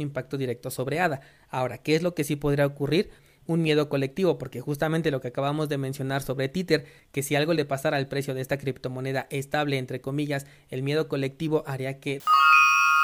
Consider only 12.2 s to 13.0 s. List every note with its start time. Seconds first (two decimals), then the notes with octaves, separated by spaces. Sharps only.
12.27 D#6
12.33 C#6
12.40 F6
12.46 D#6
12.53 D#7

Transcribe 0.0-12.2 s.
impacto directo sobre ADA. Ahora, ¿qué es lo que sí podría ocurrir? un miedo colectivo, porque justamente lo que acabamos de mencionar sobre Tether, que si algo le pasara al precio de esta criptomoneda estable, entre comillas, el miedo colectivo haría que